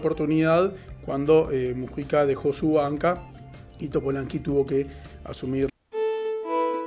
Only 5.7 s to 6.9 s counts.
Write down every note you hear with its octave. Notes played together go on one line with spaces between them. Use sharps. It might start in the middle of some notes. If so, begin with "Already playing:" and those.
A4
E4 B4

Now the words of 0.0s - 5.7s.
oportunidad cuando eh, Mujica dejó su banca y Topolansky tuvo que asumir